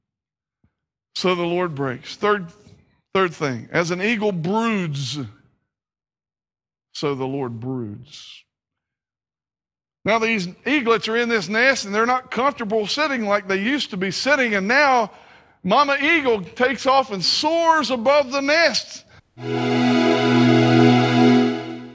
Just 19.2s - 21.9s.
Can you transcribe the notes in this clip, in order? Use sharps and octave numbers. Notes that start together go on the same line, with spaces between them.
B2 E4 G#4 F5 F#5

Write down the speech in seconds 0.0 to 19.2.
so the Lord breaks. Third, third thing, as an eagle broods, so the Lord broods. Now, these eaglets are in this nest and they're not comfortable sitting like they used to be sitting. And now, Mama Eagle takes off and soars above the nest